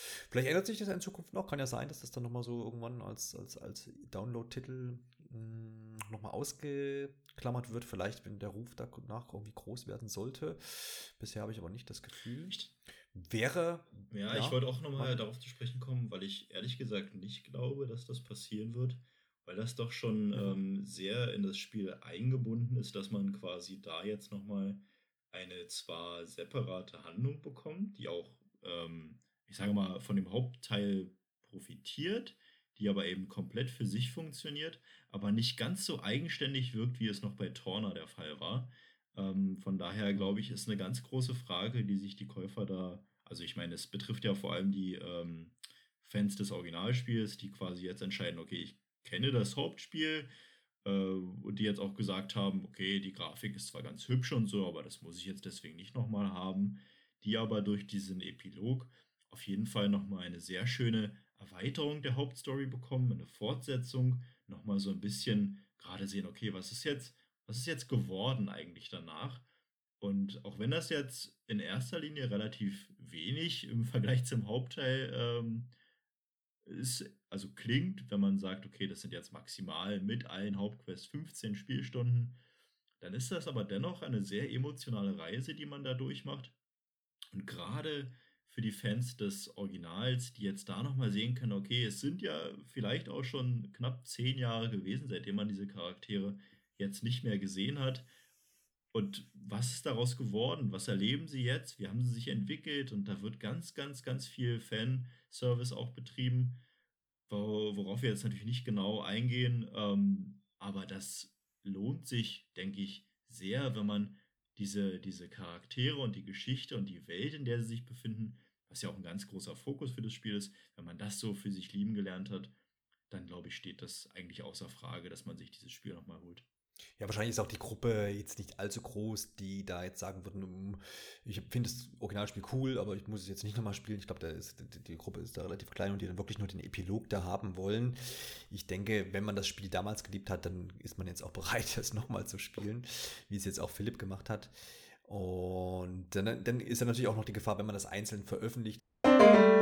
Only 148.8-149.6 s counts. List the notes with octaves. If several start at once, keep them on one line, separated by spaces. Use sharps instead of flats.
C4 D4
G#3 A#3
G3 A3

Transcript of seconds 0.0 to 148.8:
Vielleicht ändert sich das in Zukunft noch. Kann ja sein, dass das dann nochmal so irgendwann als, als, als Download-Titel hm, nochmal ausgeklammert wird. Vielleicht, wenn der Ruf danach irgendwie groß werden sollte. Bisher habe ich aber nicht das Gefühl. Nicht? Wäre. Ja, ja ich wollte auch nochmal darauf zu sprechen kommen, weil ich ehrlich gesagt nicht glaube, dass das passieren wird weil das doch schon mhm. ähm, sehr in das Spiel eingebunden ist, dass man quasi da jetzt nochmal eine zwar separate Handlung bekommt, die auch, ähm, ich sage mal, von dem Hauptteil profitiert, die aber eben komplett für sich funktioniert, aber nicht ganz so eigenständig wirkt, wie es noch bei Torna der Fall war. Ähm, von daher glaube ich, ist eine ganz große Frage, die sich die Käufer da, also ich meine, es betrifft ja vor allem die ähm, Fans des Originalspiels, die quasi jetzt entscheiden, okay, ich kenne das Hauptspiel äh, und die jetzt auch gesagt haben, okay, die Grafik ist zwar ganz hübsch und so, aber das muss ich jetzt deswegen nicht nochmal haben, die aber durch diesen Epilog auf jeden Fall nochmal eine sehr schöne Erweiterung der Hauptstory bekommen, eine Fortsetzung, nochmal so ein bisschen gerade sehen, okay, was ist jetzt, was ist jetzt geworden eigentlich danach? Und auch wenn das jetzt in erster Linie relativ wenig im Vergleich zum Hauptteil ähm, ist, also klingt, wenn man sagt, okay, das sind jetzt maximal mit allen Hauptquests 15 Spielstunden, dann ist das aber dennoch eine sehr emotionale Reise, die man da durchmacht. Und gerade für die Fans des Originals, die jetzt da nochmal sehen können, okay, es sind ja vielleicht auch schon knapp zehn Jahre gewesen, seitdem man diese Charaktere jetzt nicht mehr gesehen hat. Und was ist daraus geworden? Was erleben Sie jetzt? Wie haben Sie sich entwickelt? Und da wird ganz, ganz, ganz viel Fanservice auch betrieben, worauf wir jetzt natürlich nicht genau eingehen. Ähm, aber das lohnt sich, denke ich, sehr, wenn man diese, diese Charaktere und die Geschichte und die Welt, in der sie sich befinden, was ja auch ein ganz großer Fokus für das Spiel ist, wenn man das so für sich lieben gelernt hat, dann glaube ich, steht das eigentlich außer Frage, dass man sich dieses Spiel nochmal holt. Ja, wahrscheinlich ist auch die Gruppe jetzt nicht allzu groß, die da jetzt sagen würden, ich finde das Originalspiel cool, aber ich muss es jetzt nicht nochmal spielen. Ich glaube, die, die Gruppe ist da relativ klein und die dann wirklich nur den Epilog da haben wollen. Ich denke, wenn man das Spiel damals geliebt hat, dann ist man jetzt auch bereit, das nochmal zu spielen, wie es jetzt auch Philipp gemacht hat. Und dann, dann ist ja natürlich auch noch die Gefahr, wenn man das einzeln veröffentlicht,